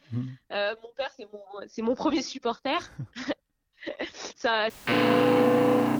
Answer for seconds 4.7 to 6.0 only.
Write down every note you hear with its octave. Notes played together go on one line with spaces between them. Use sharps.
A#2 D3 B3